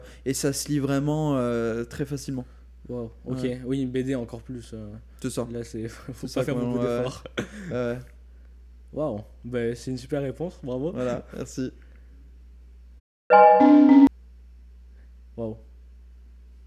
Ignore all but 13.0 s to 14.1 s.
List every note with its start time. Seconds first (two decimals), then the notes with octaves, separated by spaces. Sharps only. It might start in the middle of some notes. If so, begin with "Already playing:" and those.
13.30 B4 D#5 G#5 C6
13.60 C4 D4
13.89 C#4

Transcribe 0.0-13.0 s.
et ça se lit vraiment très facilement. Wow. Ok. Ouais. Oui, une BD encore plus. euh, C'est ça. là, c'est faut pas faire beaucoup d'efforts. Ouais, Waouh. Ben, c'est une super réponse. Bravo. voilà, merci.